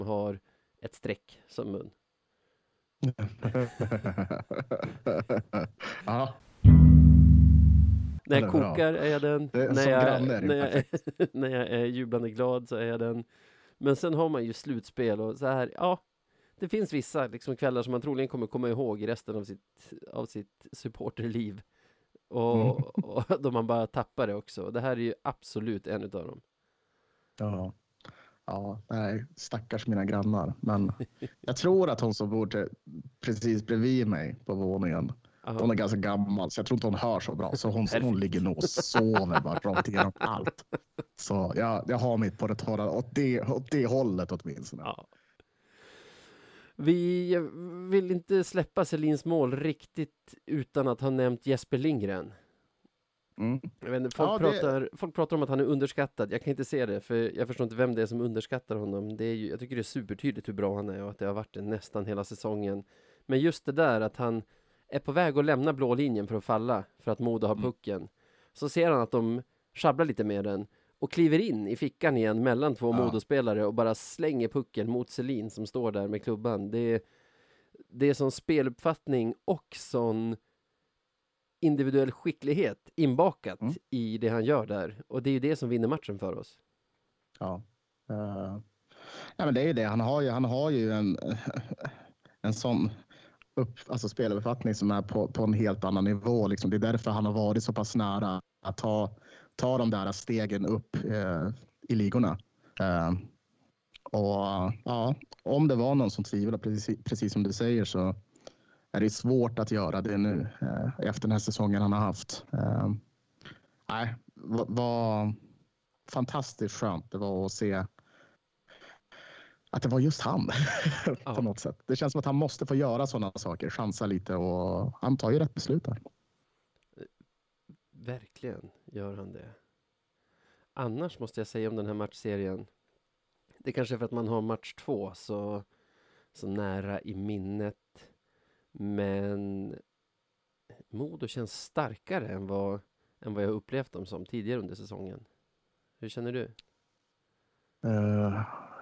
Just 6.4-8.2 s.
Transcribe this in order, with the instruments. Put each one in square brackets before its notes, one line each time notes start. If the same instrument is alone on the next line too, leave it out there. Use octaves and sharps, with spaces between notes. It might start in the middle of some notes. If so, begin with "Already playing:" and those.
[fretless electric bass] D2 G2 D#3 B3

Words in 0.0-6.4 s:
har ett streck som mun. ja,